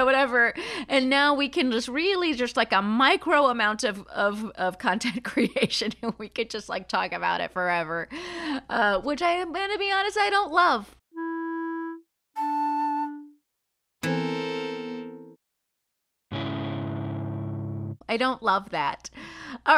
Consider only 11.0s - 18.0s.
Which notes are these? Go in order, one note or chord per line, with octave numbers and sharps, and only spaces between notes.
E4
D4 A5
E3 B3 C4 A4 A#4 C5
G#2 C#3 C#4 E4